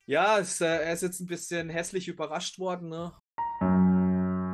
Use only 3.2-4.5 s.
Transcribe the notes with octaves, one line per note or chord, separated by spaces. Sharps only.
A#5
F#2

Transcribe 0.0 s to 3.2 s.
Ja, es, äh, er ist jetzt ein bisschen hässlich überrascht worden ne?